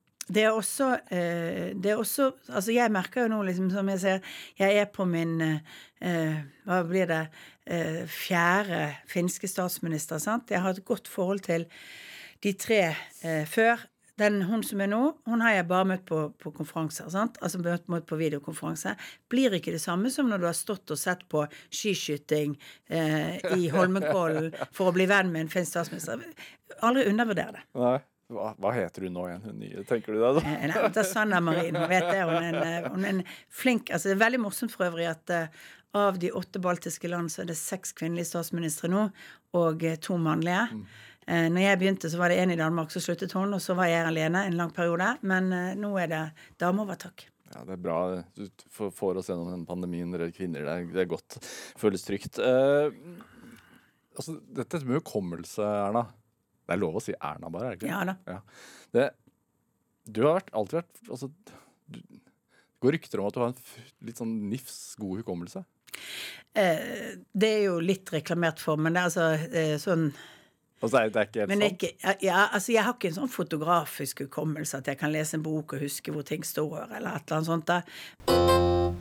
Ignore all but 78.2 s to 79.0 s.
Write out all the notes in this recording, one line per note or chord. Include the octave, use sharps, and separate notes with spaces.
F2 B4
C5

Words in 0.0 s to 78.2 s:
det er også eh, Det er også Altså, jeg merker jo nå, liksom, som jeg ser Jeg er på min eh, Hva blir det eh, Fjerde finske statsminister, sant? Jeg har et godt forhold til de tre eh, før. Den hun som er nå, hun har jeg bare møtt på, på konferanser. sant? Altså møtt, møtt på videokonferanse. Blir ikke det samme som når du har stått og sett på skiskyting eh, i Holmenkollen for å bli venn med en finsk statsminister. Aldri undervurder det. Nei. Hva, hva, heter hun nå igjen, hun nye? Tenker du deg da? Eh, nei, det er Sanna Marin. Hun vet det. Hun er, en, eh, hun er en flink altså Det er veldig morsomt for øvrig at uh, av de åtte baltiske land så er det seks kvinnelige statsministre nå, og uh, to mannlige. Mm. Uh, når jeg begynte, så var det en i Danmark, så sluttet hun, og så var jeg alene en lang periode. Men nå er det dameovertak. Ja, det er bra. Du får oss gjennom den pandemien, dere kvinner. Det er, det er godt. Føles trygt. altså, dette med hukommelse, Erna. Det er lov å si Erna, bare? er det ikke? Ja da. Ja. Det, du har vært, alltid vært altså, du, Det går rykter om at du har en litt sånn nifs god hukommelse? Eh, det er jo litt reklamert for, men det er altså eh, sånn Altså, det er ikke helt men ikke, ja, altså Jeg har ikke en sånn fotografisk hukommelse at jeg kan lese en bok og huske hvor ting står, eller et eller annet sånt. Da.